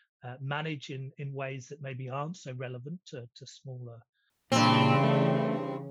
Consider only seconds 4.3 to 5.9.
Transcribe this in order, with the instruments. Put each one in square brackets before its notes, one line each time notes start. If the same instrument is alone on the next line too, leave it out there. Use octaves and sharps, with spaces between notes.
[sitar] G2 C4 [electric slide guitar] A#2 [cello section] C#3 E3
[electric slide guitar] A3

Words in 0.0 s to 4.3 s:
uh, manage in, in ways that maybe aren't so relevant to, to smaller